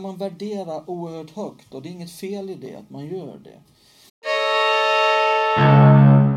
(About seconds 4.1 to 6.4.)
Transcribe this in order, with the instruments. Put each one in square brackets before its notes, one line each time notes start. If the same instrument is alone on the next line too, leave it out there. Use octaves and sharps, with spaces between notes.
[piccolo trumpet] A4 [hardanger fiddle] C#5 D#5
[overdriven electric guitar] C#2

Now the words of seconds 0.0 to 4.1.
man värdera oerhört högt och det är inget fel i det, att man gör det.